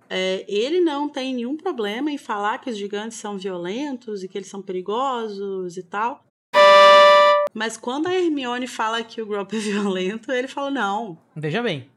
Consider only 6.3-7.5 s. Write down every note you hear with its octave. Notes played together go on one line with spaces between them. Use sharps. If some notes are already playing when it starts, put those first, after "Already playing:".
D5 B5